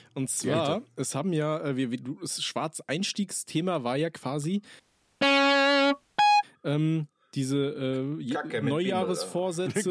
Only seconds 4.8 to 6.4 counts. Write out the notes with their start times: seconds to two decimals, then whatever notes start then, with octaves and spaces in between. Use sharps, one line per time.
5.22 C#4
6.19 G#5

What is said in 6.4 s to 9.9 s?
ähm, diese äh, je- Kacke mit Neujahresvorsätze.